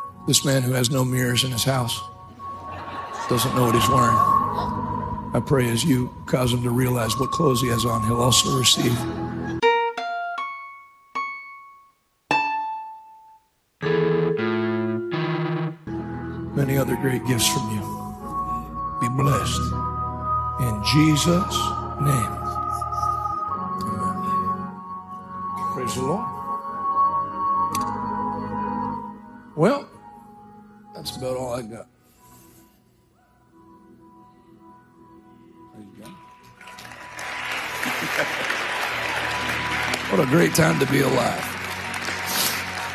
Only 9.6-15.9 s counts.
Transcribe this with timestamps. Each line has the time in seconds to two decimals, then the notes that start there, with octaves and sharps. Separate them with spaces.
9.62 A#4
9.97 F5
10.38 C#6
11.15 C#6
12.31 A5
13.83 D#2 E3 G#4 A4
14.39 A2 F4
15.13 D#3 E3